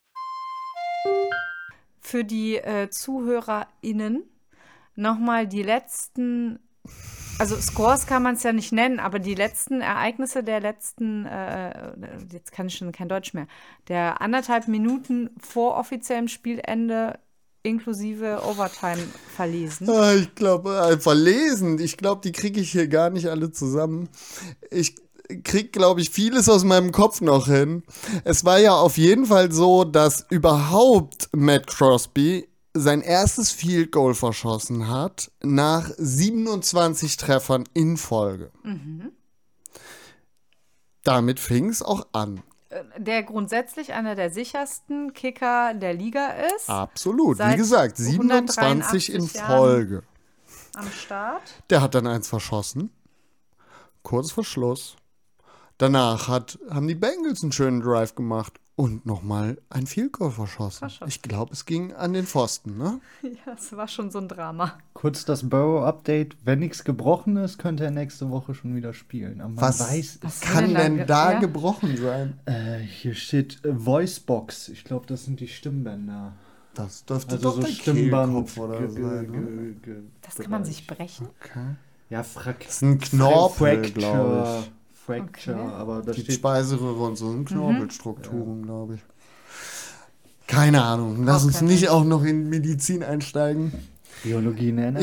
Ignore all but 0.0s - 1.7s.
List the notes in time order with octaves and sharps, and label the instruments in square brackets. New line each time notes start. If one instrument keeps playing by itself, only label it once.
[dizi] C6
F5
[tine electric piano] G4
F6 G6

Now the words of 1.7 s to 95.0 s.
für die äh, ZuhörerInnen nochmal die letzten, also Scores kann man es ja nicht nennen, aber die letzten Ereignisse der letzten, äh, jetzt kann ich schon kein Deutsch mehr, der anderthalb Minuten vor offiziellem Spielende inklusive Overtime verlesen. Ah, Ich glaube, äh, verlesen, ich glaube, die kriege ich hier gar nicht alle zusammen. Ich krieg, glaube ich, vieles aus meinem Kopf noch hin. Es war ja auf jeden Fall so, dass überhaupt Matt Crosby sein erstes Field Goal verschossen hat nach 27 Treffern in Folge. Damit fing es auch an. Der grundsätzlich einer der sichersten Kicker der Liga ist, Absolut. Wie gesagt, 27 in 183 Jahren. Folge. am Start. Der hat dann eins verschossen. Kurz vor Schluss. Danach hat, haben die Bengals einen schönen Drive gemacht und nochmal ein Field Goal verschossen. Verschossen. Ich glaube, es ging an den Pfosten, ne? Ja, es war schon so ein Drama. Kurz das Burrow-Update. Wenn nichts gebrochen ist, könnte er nächste Woche schon wieder spielen. Aber man Was weiß Was kann denn da denn da ja? gebrochen sein? Äh, hier steht äh, Voicebox. Ich glaube, das sind die Stimmbänder. Das dürfte Also doch so der Stimmband. Kehlkopf oder so sein. Ne? Das kann man sich brechen. Okay. Ja, Frack. Das ist ein Knorpel, glaube ich. Fracture, Okay. aber da Die steht Speiseröhre und so Mhm. sind Knorpelstrukturen, glaube ich. Keine Ahnung. Lass Auch uns nicht auch noch in Medizin einsteigen. Biologie NFL.